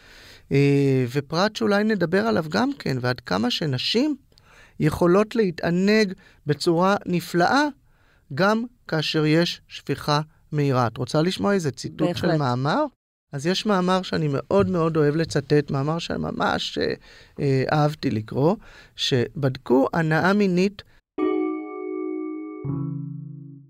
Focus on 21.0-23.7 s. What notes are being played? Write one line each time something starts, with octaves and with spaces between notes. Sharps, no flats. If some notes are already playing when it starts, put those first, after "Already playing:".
D#4 F#4 G#4 D6 C#7
C#3 E3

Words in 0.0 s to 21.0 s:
אה, ופרט שאולי נדבר עליו גם כן, ועד כמה שנשים יכולות להתענג בצורה נפלאה, גם כאשר יש שפיכה מהירה. את רוצה לשמוע איזה ציטוט בהחלט. של מאמר? אז יש מאמר שאני מאוד מאוד אוהב לצטט, מאמר שממש אה, אה, אהבתי לקרוא, שבדקו הנאה מינית